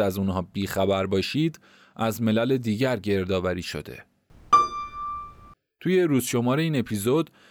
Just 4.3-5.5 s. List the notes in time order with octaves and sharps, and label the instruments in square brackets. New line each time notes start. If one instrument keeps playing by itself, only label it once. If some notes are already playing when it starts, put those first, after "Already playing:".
[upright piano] D6